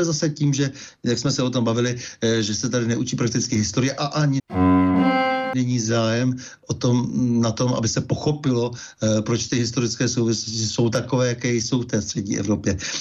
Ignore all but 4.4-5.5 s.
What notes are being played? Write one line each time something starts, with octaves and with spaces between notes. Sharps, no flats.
F#2
C4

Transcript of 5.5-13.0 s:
není zájem o tom, na tom, aby se pochopilo, e, proč ty historické souvislosti jsou takové, jaké jsou v té střední Evropě.